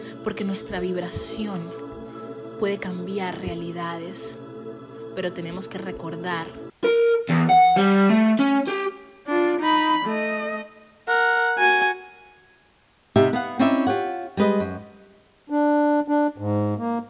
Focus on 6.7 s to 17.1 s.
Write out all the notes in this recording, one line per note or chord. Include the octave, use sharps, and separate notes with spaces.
A#4
E2
F#5
G3
A3
C#4
G4
D4 F4
D#4 B5
A3 D#5
A#4 F#5
F#4 G#5
C3 B3 D#4 G4 E5
B3 F5 F#5
C4 C#4 D#4 E4 D5 E5
F4 G4 C#5 F#5
G3 G#3 B4 D#5
F#2
D4
D4
G#2
A#3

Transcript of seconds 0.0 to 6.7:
porque nuestra vibración puede cambiar realidades, pero tenemos que recordar